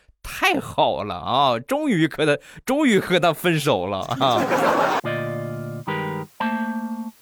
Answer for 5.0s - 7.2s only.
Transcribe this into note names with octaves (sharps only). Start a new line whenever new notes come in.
D2 A#2 F4 D5 D#5
G2 D#3 G#3 G4 A#4 B4
A3 A#3 C5 A5